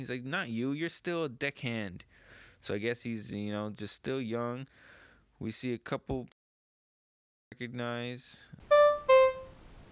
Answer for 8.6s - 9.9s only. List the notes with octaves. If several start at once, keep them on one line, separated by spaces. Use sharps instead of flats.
D5
C5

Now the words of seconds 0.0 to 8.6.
He's like, "Not you. You're still a deckhand." So I guess he's you know just still young. We see a couple recognize.